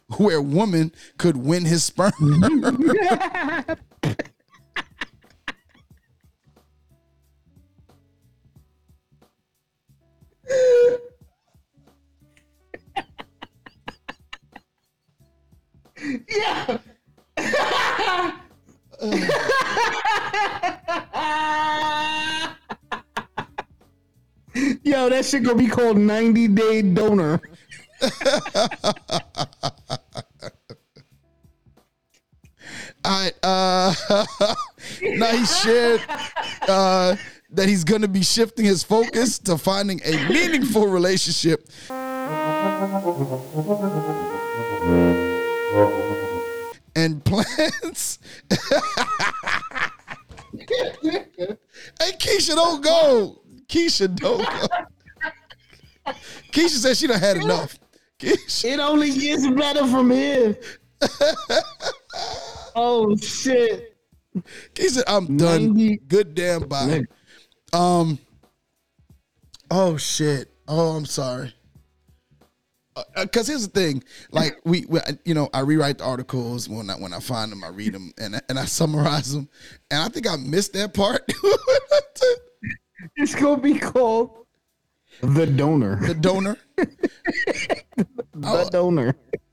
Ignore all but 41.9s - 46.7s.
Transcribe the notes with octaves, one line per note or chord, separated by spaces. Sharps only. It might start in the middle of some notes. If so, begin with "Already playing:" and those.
Already playing: C4
D#3 D#4
D#3
G3
G3
G3
F3
C#3
C3
D#3
G#3
G3 G#4
D#3
D#3
F2
G2 A#4
A#2
G#2
F2 A#4
G#2
G2 A#4
G2
G#2
G2
F2